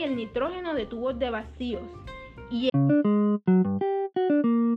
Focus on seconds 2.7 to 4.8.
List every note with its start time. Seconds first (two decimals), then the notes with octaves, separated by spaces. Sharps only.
2.74 C#3
2.89 D4
3.05 G#3
3.48 F#3
3.65 G2
3.81 G4
4.16 F#4
4.30 D4
4.44 A#3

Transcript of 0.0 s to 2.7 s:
el nitrógeno de tubos de vacíos y